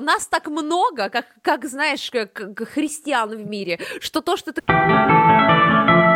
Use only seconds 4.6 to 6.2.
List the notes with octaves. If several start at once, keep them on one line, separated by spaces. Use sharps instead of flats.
E3 G4
A3 C#4 G4
E3 A4
A3 C#4
E5
E3 D5
A3 C#4
F3 E5